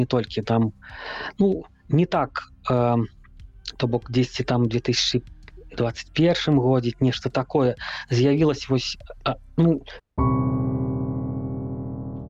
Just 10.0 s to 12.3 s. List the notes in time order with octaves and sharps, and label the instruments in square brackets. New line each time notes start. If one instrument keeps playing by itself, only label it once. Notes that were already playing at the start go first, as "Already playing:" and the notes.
[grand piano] D#1 C3 B5 C#6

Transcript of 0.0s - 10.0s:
толькі там ну не так э, то бок 10 там 2021 годзе нешта такое з'явілась вось ну,